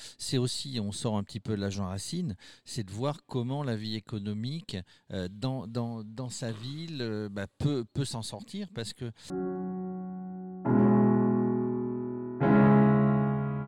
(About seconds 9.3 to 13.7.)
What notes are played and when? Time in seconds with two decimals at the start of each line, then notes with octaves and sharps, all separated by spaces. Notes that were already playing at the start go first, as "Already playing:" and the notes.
Already playing: F#3 C#4 F#4
10.65 B2 G#3 C#4 E4
12.40 C#3 G#3 C#4 E4